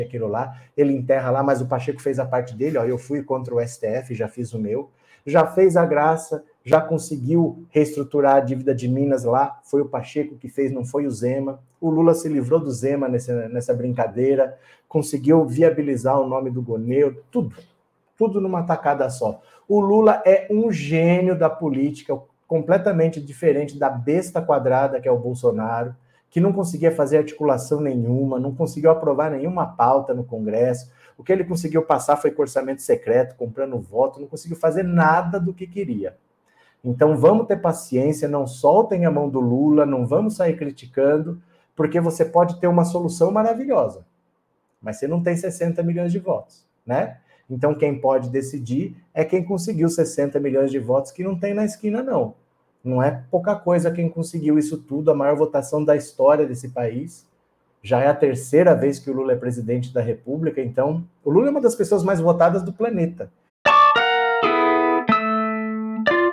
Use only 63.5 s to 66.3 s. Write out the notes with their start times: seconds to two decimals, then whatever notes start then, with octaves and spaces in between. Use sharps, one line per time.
63.66 D5 A5 C#6 D6
63.96 A#4 F5 F#5
64.43 B3 E4 G#4 A4
65.09 A3 E6
66.07 F4 D5